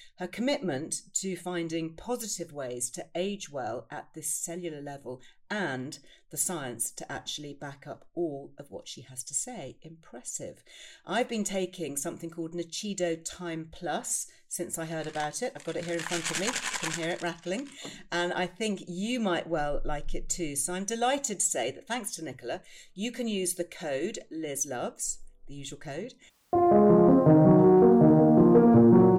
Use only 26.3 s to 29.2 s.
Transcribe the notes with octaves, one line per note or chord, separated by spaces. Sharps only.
F4
G#3
F3
C4
D#3
F#3
F#4
A#3
D#3
A#3
F3
A#3
A#2
F#3